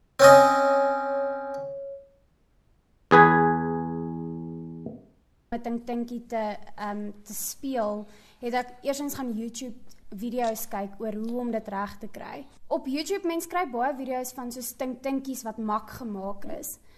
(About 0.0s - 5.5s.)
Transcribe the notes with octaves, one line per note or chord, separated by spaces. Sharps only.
C4 C#4 C#5 D#5
E2 G#4 B4 G#5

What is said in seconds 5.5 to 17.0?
'n ding dinkie te ehm um, te speel, het ek eersins gaan YouTube video's kyk oor hoe om dit reg te kry. Op YouTube mens kry baie video's van so stink dinkies wat mak gemaak is.